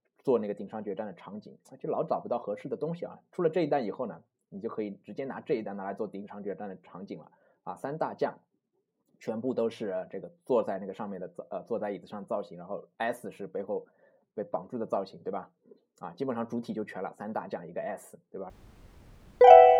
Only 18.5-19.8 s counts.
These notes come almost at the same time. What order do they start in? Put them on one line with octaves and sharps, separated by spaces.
B4 G5 F#5 E5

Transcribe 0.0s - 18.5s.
做那个顶上决战的场景，就老找不到合适的东西啊。出了这一弹以后呢，你就可以直接拿这一弹拿来做顶上决战的场景了啊，三大将。全部都是这个坐在那个上面的呃坐在椅子上造型，然后 S 是背后 被绑住的造型，对吧？啊，基本上主体就全了，三大将一个 S，对吧？